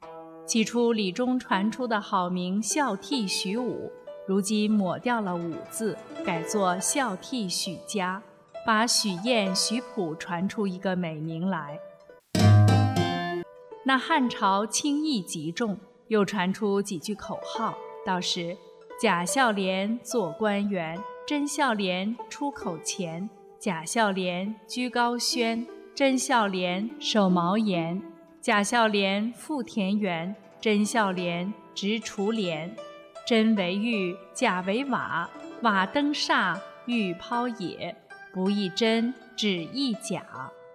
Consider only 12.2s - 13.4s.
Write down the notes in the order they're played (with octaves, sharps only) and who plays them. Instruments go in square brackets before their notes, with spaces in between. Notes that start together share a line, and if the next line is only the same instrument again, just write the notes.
[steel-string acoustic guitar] D#4
G#2 F4
C4
F3 F4